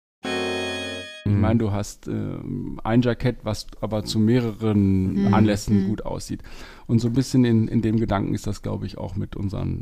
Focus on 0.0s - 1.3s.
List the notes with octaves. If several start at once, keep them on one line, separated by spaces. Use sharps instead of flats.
F#2 F#3 A3 C4 F#4 D#5 G#6